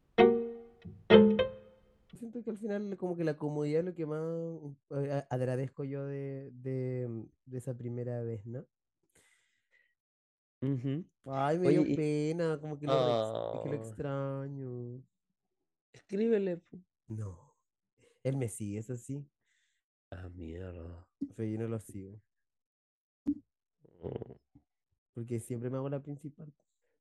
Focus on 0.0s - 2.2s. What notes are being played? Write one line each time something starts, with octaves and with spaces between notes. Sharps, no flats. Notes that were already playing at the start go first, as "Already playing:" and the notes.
A#3 F#4 G4 F#5
F#3 G#3 G#4 A4 C5
C5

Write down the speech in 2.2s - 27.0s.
siento que al final como que la comodidad es lo que más eh, agradezco yo de, de, de esa primera vez, ¿no? Ay, me Oye, dio y, pena, como que lo, que lo ah, extraño. escríbele. No, él me sigue, eso sí, Ah, mierda. pero yo no lo sigo, Mm. porque siempre me hago la principal.